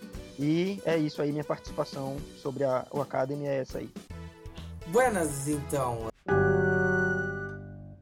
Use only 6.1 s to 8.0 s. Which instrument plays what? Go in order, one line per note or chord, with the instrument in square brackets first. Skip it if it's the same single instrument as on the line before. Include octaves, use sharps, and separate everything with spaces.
[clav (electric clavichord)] G1 G#5 [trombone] F#3 [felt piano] G4 [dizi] F#6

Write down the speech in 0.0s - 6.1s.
E é isso aí, minha participação sobre a, o Academy é essa aí. Buenas, então.